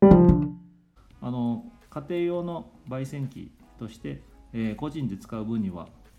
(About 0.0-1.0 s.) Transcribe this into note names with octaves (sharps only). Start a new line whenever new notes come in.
G3
D#3 F3
D3